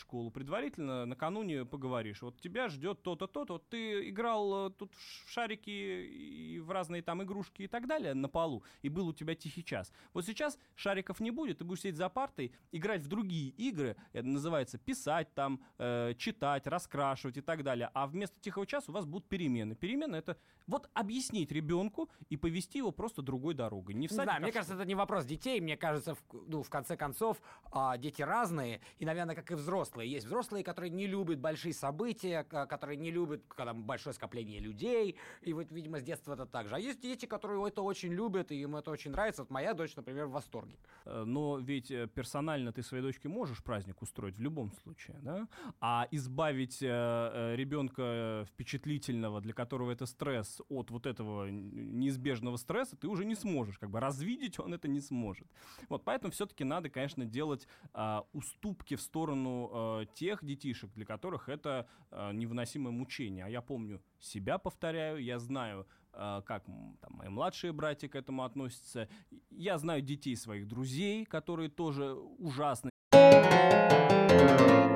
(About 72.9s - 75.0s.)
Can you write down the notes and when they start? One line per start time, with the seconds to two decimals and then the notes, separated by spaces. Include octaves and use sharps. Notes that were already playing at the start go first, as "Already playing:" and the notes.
73.12 E3 C#4
73.32 G#3
73.43 F#3
73.51 F3 F#4
73.71 G#3
73.90 D3 E3
74.10 G3
74.29 F2 F3
74.38 C#3
74.48 F2 C3
74.58 A#2
74.68 A2 F4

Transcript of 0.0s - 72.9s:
школу. Предварительно накануне поговоришь. Вот тебя ждет то-то, то-то. Вот ты играл э, тут в шарики и в разные там игрушки и так далее на полу, и был у тебя тихий час. Вот сейчас шариков не будет, ты будешь сидеть за партой, играть в другие игры, это называется писать там, э, читать, раскрашивать и так далее. А вместо тихого часа у вас будут перемены. Перемены это вот объяснить ребенку и повести его просто другой дорогой. Не в садик, знаю, а мне кажется, это не вопрос детей. Мне кажется, в, ну, в конце концов, а, дети разные. И, наверное, как и взрослые. Есть взрослые, которые не любят большие события, которые не любят, когда большое скопление людей. И вот, видимо, с детства это так же. А есть дети, которые это очень любят, и им это очень нравится. Вот моя дочь, например, в восторге. Э, Но ведь э, персонально ты своей дочке можешь праздник устроить в любом случае, да? А избавить э, ребенка впечатлительного, для которого это стресс, от вот этого неизбежного стресса, ты уже не сможешь. Как бы развидеть он это не сможет. Вот, поэтому все-таки надо, конечно, нужно делать э, уступки в сторону э, тех детишек, для которых это э, невыносимое мучение. А я помню себя, повторяю, я знаю, э, как там, мои младшие братья к этому относятся. Я знаю детей своих друзей, которые тоже ужасно